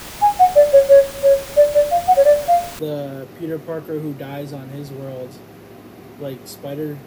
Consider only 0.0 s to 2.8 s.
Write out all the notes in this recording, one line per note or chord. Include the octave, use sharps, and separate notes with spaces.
G#5
F#5
D5
C#5
C#5
C#5
D5
D5
F5
F#5
C#5
D5
F5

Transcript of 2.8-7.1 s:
the Peter Parker who dies on his world, like spider